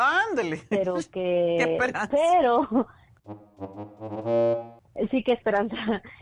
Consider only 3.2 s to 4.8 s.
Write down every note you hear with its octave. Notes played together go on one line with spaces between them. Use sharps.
G#2
G2
G#2
A2
G#2
A2
A#2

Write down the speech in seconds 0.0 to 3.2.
Ándale. Pero que pero